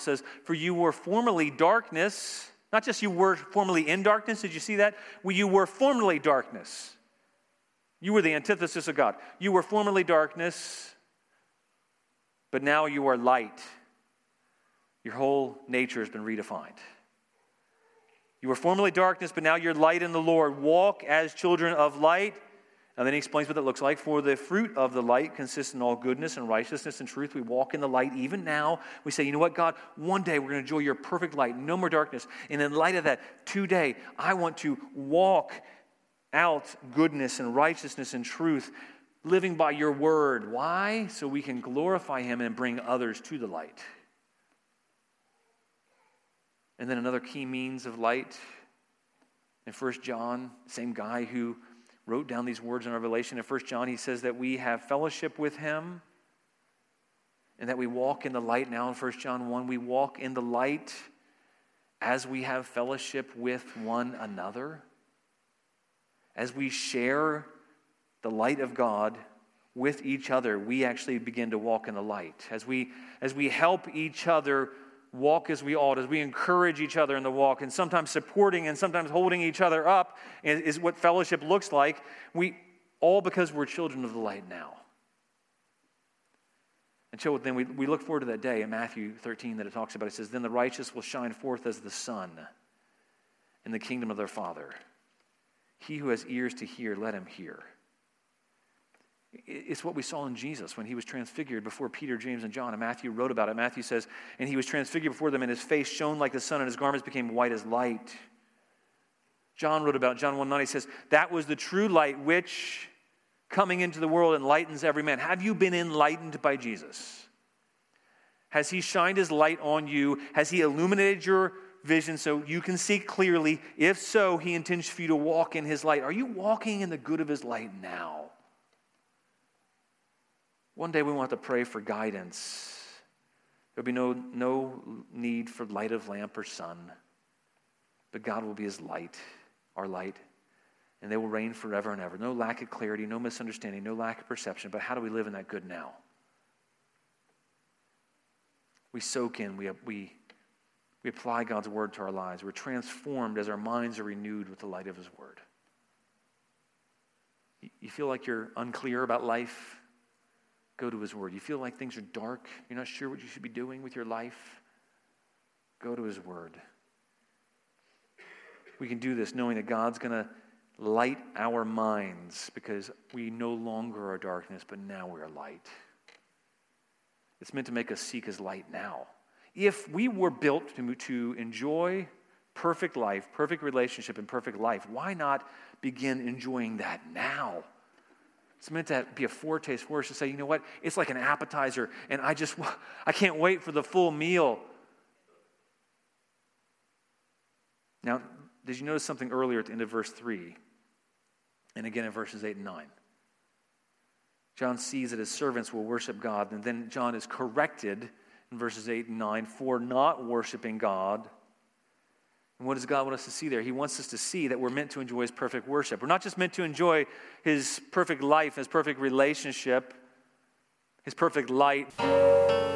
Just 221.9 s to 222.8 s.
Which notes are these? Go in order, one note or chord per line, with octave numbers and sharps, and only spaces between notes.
F#2 C#3 E3 G3 A#3
A3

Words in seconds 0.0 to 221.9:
says, For you were formerly darkness. Not just you were formerly in darkness. Did you see that? Well, you were formerly darkness. You were the antithesis of God. You were formerly darkness, but now you are light. Your whole nature has been redefined. You were formerly darkness, but now you're light in the Lord. Walk as children of light. And then he explains what that looks like. For the fruit of the light consists in all goodness and righteousness and truth. We walk in the light even now. We say, you know what, God, one day we're going to enjoy your perfect light, no more darkness. And in light of that, today, I want to walk out goodness and righteousness and truth, living by your word. Why? So we can glorify him and bring others to the light. And then another key means of light in 1 John, same guy who wrote down these words in Revelation. In 1 John, he says that we have fellowship with him and that we walk in the light. Now in 1 John 1, we walk in the light as we have fellowship with one another, as we share the light of God with each other, we actually begin to walk in the light. As we, as we help each other walk as we ought, as we encourage each other in the walk, and sometimes supporting and sometimes holding each other up is, what fellowship looks like. We all because we're children of the light now. And so then we, we look forward to that day in Matthew 13 that it talks about. It says, Then the righteous will shine forth as the sun in the kingdom of their Father. He who has ears to hear, let him hear. It's what we saw in Jesus when he was transfigured before Peter, James, and John. And Matthew wrote about it. Matthew says, And he was transfigured before them, and his face shone like the sun, and his garments became white as light. John wrote about John 1 9. He says, That was the true light which, coming into the world, enlightens every man. Have you been enlightened by Jesus? Has he shined his light on you? Has he illuminated your vision so you can see clearly? If so, he intends for you to walk in his light. Are you walking in the good of his light now? One day we want to pray for guidance. There'll be no, no need for light of lamp or sun, but God will be his light, our light, and they will reign forever and ever. No lack of clarity, no misunderstanding, no lack of perception, but how do we live in that good now? We soak in, we, we, we apply God's word to our lives. We're transformed as our minds are renewed with the light of his word. You feel like you're unclear about life? Go to his word. You feel like things are dark? You're not sure what you should be doing with your life? Go to his word. We can do this knowing that God's going to light our minds because we no longer are darkness, but now we are light. It's meant to make us seek his light now. If we were built to, to enjoy perfect life, perfect relationship, and perfect life, why not begin enjoying that now? It's meant to be a foretaste for us to say, you know what? It's like an appetizer, and I just, I can't wait for the full meal. Now, did you notice something earlier at the end of verse 3? And again in verses 8 and 9. John sees that his servants will worship God, and then John is corrected in verses 8 and 9 for not worshiping God. And what does God want us to see there? He wants us to see that we're meant to enjoy his perfect worship. We're not just meant to enjoy his perfect life, his perfect relationship, his perfect light,